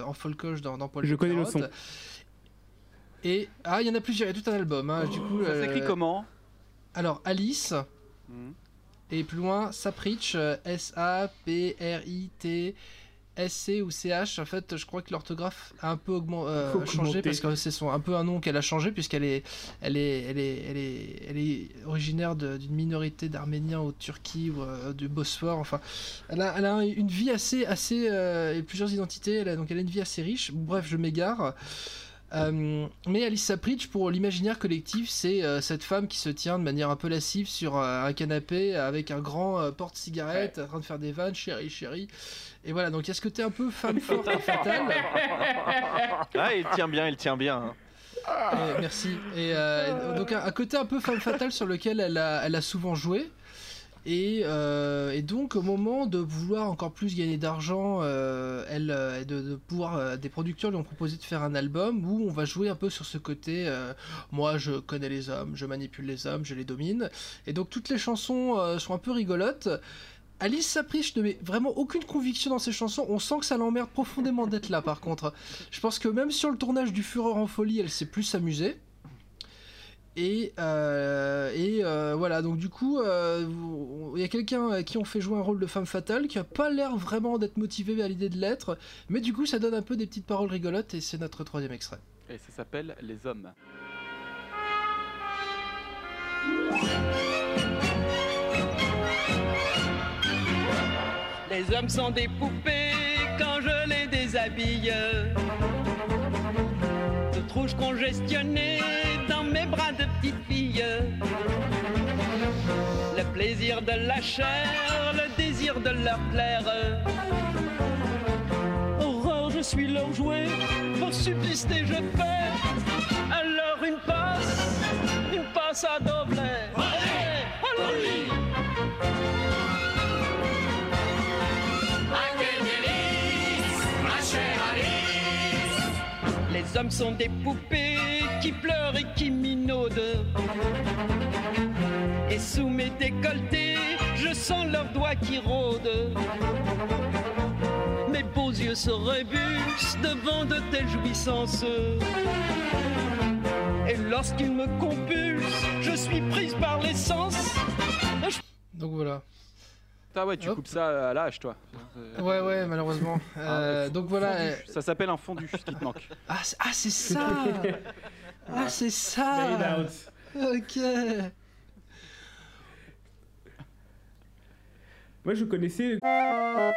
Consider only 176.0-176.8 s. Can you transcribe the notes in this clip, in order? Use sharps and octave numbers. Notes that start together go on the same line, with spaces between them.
C4 F5
G5
F5
A#3
E5
F5
G#3 E5